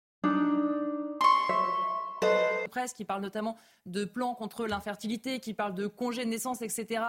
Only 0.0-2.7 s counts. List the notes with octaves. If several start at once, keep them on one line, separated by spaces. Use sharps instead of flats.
D4 D#4
C6 C#6
E5
A4 B4 C5 D#5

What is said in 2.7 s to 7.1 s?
presse, qui parle notamment de plans contre l'infertilité, qui parle de congés de naissance, etc.,